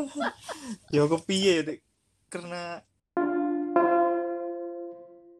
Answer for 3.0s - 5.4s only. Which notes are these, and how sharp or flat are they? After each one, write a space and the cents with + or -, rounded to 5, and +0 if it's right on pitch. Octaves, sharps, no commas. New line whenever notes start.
D4 +0 F4 +0
F4 -25 C5 +0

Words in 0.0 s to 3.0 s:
ya kepiye, Dik? Karena